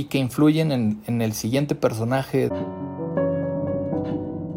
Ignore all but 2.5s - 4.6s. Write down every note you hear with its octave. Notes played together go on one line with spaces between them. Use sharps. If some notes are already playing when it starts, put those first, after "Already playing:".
Already playing: F#2 D5
F#2
C#3
E3
F#2 C#5
C#3
C#5
G1
C#5
F#2
B1 B4
B1
E3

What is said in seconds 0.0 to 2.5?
que influyen en, el siguiente personaje